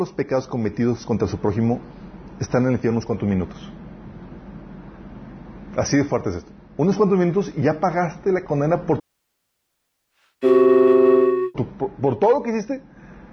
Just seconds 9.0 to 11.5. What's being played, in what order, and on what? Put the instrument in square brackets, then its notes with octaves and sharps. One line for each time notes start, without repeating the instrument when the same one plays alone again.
[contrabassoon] C3 [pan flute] F#4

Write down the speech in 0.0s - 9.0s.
los pecados cometidos contra su prójimo, estar en el infierno unos cuantos minutos. Así de fuerte es esto. Unos cuantos minutos y ya pagaste la condena por,